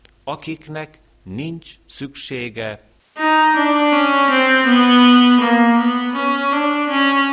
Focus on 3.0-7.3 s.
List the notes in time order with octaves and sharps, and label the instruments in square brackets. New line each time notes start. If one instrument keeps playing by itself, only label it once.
[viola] D#4
D4
C#4
C4
B3
A#3
B3
C#4
D4
C#4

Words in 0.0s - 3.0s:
akiknek nincs szüksége